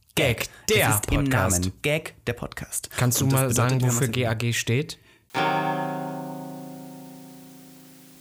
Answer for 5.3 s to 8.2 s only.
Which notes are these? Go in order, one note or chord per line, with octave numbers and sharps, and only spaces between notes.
C3 D#3 F#3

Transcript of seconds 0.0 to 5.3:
Gag, der das ist Podcast. Im Namen Gag, der Podcast. Kannst du mal sagen, wofür GAG steht?